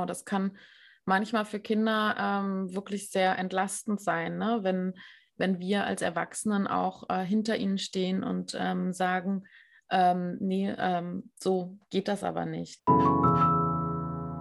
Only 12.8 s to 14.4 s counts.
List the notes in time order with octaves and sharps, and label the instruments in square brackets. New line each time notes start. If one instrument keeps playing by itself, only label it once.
[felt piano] F#2 C#3 E3 B3 A4 [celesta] B5
[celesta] C#6
[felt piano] E2 C#3 E3 [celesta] E6
[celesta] E6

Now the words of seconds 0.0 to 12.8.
Das kann manchmal für Kinder ähm, wirklich sehr entlastend sein, ne? wenn wenn wir als Erwachsenen auch äh, hinter ihnen stehen und ähm, sagen, ähm, nee, ähm, so geht das aber nicht.